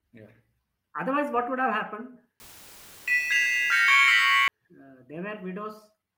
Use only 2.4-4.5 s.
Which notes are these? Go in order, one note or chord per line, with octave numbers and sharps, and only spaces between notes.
B6 D#7 E7
G#6 B6 C7 E7 F7
F6 G6 A#6 C#7
C#6 G#6 D7 G7
E6 B6 C7 F#7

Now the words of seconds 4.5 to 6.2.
Uh, they were widows.